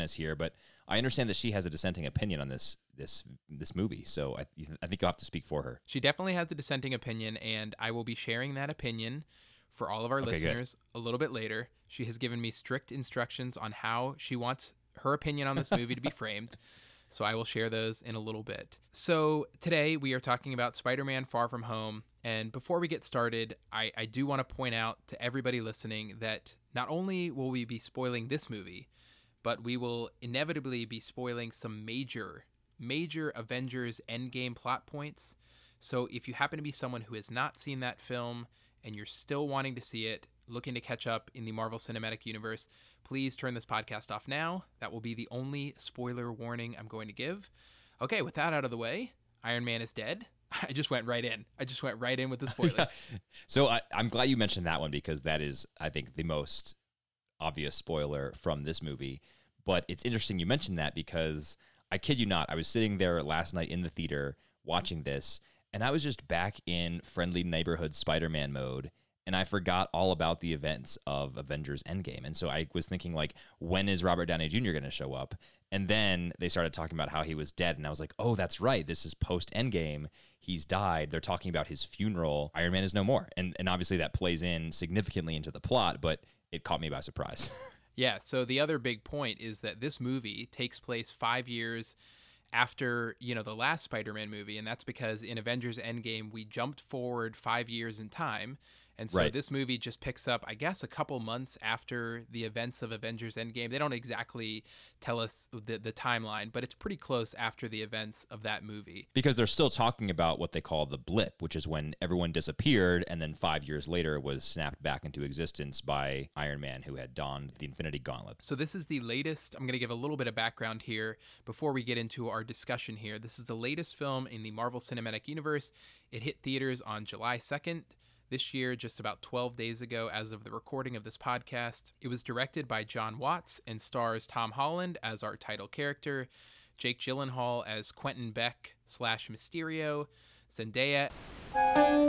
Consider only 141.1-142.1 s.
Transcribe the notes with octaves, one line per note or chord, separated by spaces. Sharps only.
C4 F#5 G#5
D4